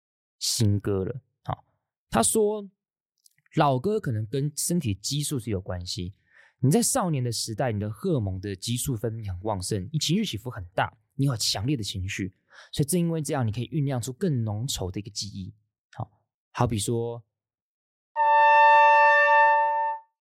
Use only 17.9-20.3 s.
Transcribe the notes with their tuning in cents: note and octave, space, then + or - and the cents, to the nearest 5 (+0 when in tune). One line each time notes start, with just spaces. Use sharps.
D5 -25 A5 +30